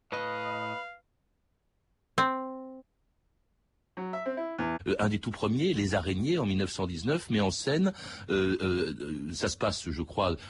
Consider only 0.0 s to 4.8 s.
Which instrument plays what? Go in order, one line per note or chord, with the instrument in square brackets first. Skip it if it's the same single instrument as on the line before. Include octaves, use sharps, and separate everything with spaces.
[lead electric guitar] A2 D#5 [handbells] B4 F#6 [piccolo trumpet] F5 [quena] B5
[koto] C4
[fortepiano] F#3
E5
C4
E4
E2